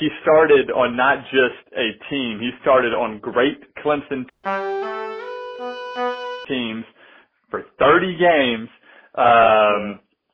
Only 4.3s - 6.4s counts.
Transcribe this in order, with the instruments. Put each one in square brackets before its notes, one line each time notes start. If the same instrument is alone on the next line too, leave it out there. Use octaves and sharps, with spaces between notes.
[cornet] G3 [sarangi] G4
[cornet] A3 [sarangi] A4
[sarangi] B4
[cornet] B3 [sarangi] B4
[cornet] B3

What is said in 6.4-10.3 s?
teams for 30 games. Um,